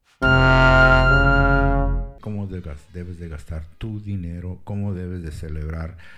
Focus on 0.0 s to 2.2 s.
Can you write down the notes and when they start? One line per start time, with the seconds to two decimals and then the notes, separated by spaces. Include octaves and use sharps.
0.22 F1 E2 C3 F6
1.11 C#3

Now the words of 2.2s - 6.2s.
cómo debes de gastar tu dinero, cómo debes de celebrar